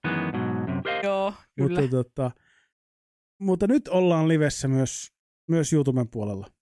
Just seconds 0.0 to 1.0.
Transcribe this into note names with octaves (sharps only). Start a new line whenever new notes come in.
F#2 D#3 E3 G#3 B3
G#2 B2 F#3
F#2 C3
G4 A#4 C5 D5 D#5 F5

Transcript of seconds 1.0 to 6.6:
Joo, kyllä. Mutta, tota, mutta nyt ollaan livessä myös, myös YouTuben puolella.